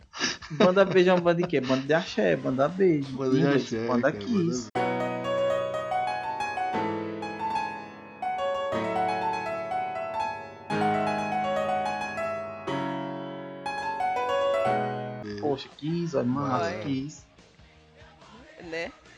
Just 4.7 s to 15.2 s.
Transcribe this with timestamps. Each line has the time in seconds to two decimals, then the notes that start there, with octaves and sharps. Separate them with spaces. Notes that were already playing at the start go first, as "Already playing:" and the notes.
4.75 B2 F#3 B3 E4 F#5
5.00 D#5
5.24 C#5
5.38 C#5
5.50 D#5
5.74 D#5
5.91 F#5
6.07 G#5
6.23 A5
6.40 G#5
6.57 F#5
6.73 G#2 E3 A3 E4 A5
7.22 G#5
7.39 A5
7.50 A5
7.55 G#5
8.22 F#5
8.38 C#5
8.54 C#5
8.72 A2 F#3 A3 D#5
8.84 E5
8.96 F#5
9.08 G#5
9.21 A5
9.33 G#5
9.46 E5
9.71 F#5
9.95 E5
10.14 A5
10.20 G#5
10.70 G#2 D#3 G#3 D#4 G#5
10.81 F#5
10.94 E5
11.07 G#5
11.18 G#5
11.32 F#5
11.44 C#5
11.56 D#5
11.69 F#5
11.85 G#5
12.01 G#5
12.17 E5
12.67 C#3 F#3 C#4 E4
13.66 G#5
13.78 G#5
13.83 A5
14.00 F#5
14.16 B4
14.29 C#5
14.41 C#5
14.54 E5
14.65 B2 G#3 D#4 F#5